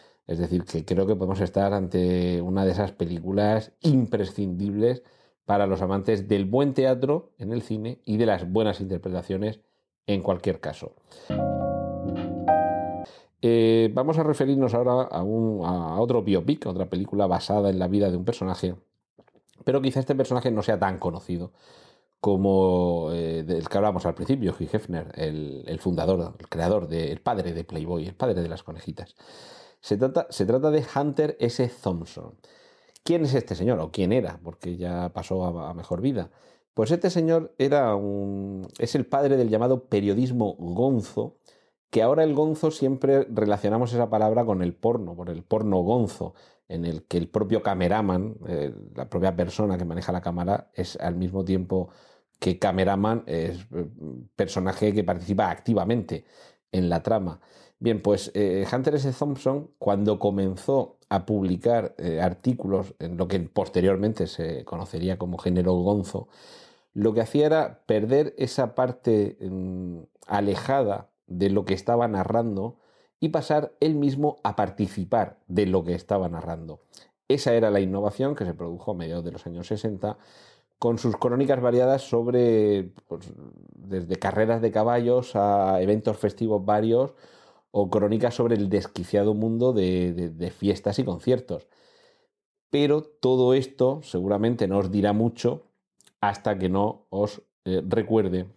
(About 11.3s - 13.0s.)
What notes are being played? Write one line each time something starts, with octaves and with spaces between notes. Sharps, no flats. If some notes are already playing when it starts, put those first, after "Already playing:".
Already playing: F2 C#3 G#3 C4 D#4 C5 D#5
C#5 F5
C#5 F5
G2 F3 C4 D#4
D#5 G5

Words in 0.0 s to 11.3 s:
Es decir, que creo que podemos estar ante una de esas películas imprescindibles para los amantes del buen teatro en el cine y de las buenas interpretaciones en cualquier caso.